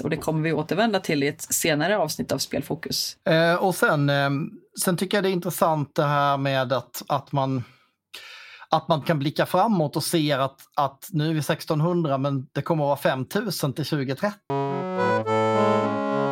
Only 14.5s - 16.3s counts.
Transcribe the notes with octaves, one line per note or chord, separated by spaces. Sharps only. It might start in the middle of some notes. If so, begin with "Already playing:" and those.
Already playing: C#3
F#3
A2 B4
A2 A4
G#3
C#4
C#3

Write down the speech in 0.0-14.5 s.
Och det kommer vi återvända till i ett senare avsnitt av Spelfokus. Eh, och sen, eh, sen tycker jag det är intressant det här med att, att man att man kan blicka framåt och se att, att nu är vi 1600 men det kommer att vara 5000 till 2030.